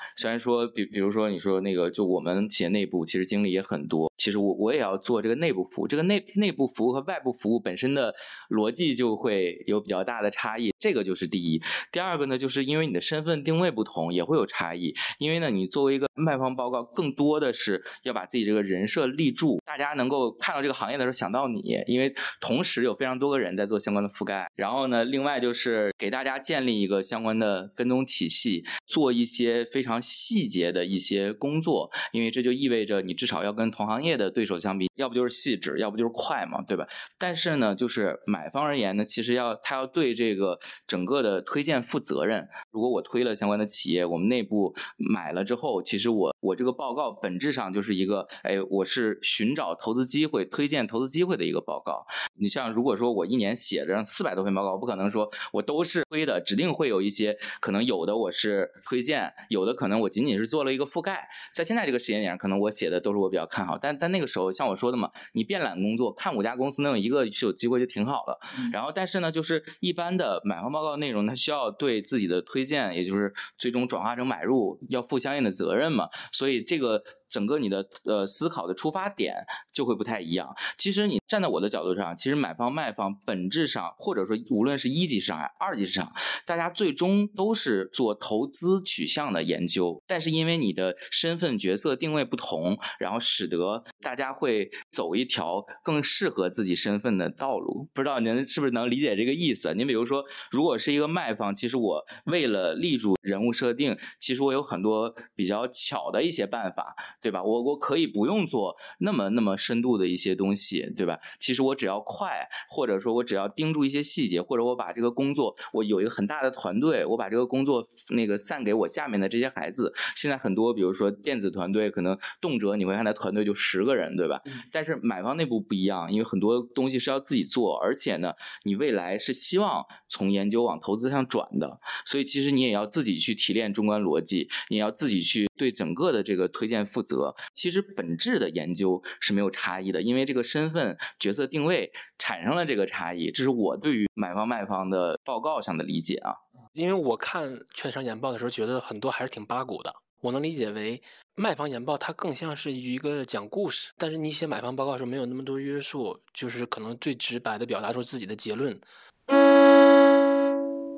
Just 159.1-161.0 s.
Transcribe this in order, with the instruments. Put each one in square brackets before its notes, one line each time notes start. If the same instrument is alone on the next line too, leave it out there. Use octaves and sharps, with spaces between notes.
[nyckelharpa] C#4 E4